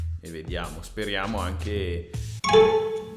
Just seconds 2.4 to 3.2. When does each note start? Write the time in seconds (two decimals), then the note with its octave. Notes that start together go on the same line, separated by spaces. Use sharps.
2.44 C#6
2.49 G#5
2.53 A4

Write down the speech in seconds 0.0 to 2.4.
e vediamo, speriamo anche